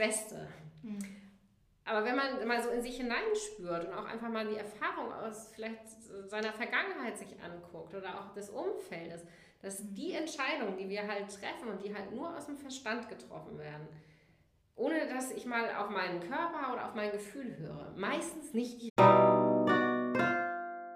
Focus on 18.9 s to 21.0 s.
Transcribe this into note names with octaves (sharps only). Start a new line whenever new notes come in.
B2 G3 D#4 E4
F#4 D5
F4 C5